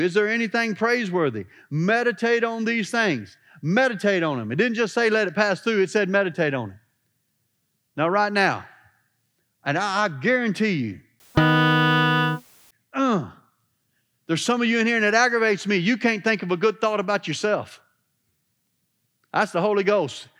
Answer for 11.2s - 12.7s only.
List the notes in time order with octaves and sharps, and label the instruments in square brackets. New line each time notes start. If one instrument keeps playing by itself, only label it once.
[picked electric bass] D#3 [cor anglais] B3